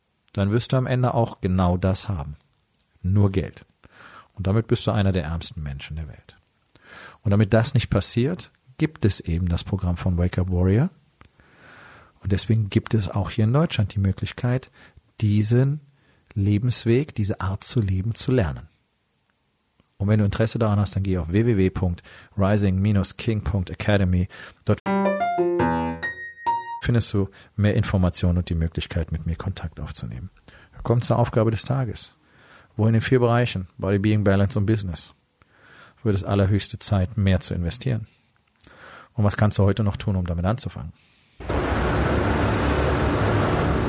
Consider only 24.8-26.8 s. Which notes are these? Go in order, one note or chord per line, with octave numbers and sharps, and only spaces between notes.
G3
D5
F5
F3
E2
A#6
A#5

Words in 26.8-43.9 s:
findest du mehr Informationen und die Möglichkeit, mit mir Kontakt aufzunehmen. Wir kommen zur Aufgabe des Tages. Wo in vier Bereichen? Body, Being, Balance und Business wird es allerhöchste Zeit, mehr zu investieren. Und was kannst du heute noch tun, um damit anzufangen?